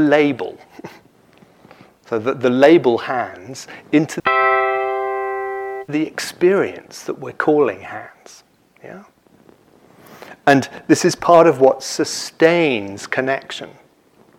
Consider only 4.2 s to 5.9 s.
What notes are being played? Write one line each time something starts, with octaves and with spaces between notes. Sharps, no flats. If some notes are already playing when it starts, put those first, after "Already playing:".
G4 C5 E5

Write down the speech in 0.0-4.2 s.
label. so that the label hands into